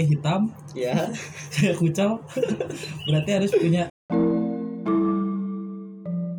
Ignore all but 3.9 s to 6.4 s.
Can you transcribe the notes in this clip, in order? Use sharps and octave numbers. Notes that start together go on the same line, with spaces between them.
F3 A3 C4 E4 A#4 D5
G3 E4 A4 D6
F3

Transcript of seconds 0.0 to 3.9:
hitam, ya. saya kucel, berarti harus punya